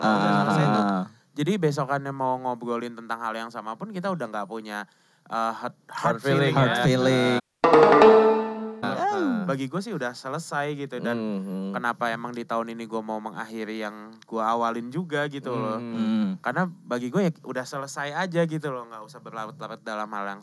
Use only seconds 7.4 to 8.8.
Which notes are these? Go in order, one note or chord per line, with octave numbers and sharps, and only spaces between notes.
E3
D#3
G#3
D3
A3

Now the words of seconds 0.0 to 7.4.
Kalau udah Ah. selesai tuh jadi besokannya mau ngobrolin tentang hal yang sama pun kita udah nggak punya uh, hard, hard Hard feeling, feeling, hard ya. feeling.